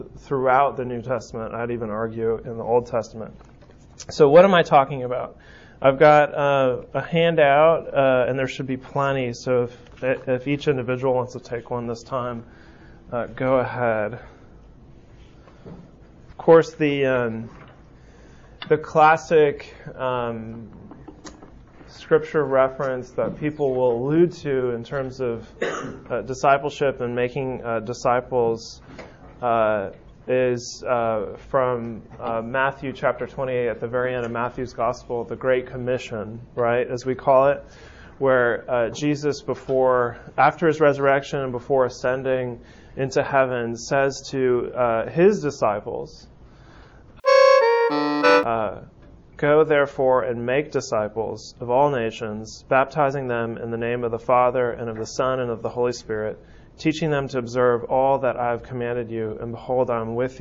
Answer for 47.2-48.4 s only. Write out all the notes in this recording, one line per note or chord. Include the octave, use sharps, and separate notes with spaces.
C5 C#5
A#4
D3
D4 B4 E6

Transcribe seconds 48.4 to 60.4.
Go therefore and make disciples of all nations, baptizing them in the name of the Father and of the Son and of the Holy Spirit teaching them to observe all that I have commanded you, and behold, I am with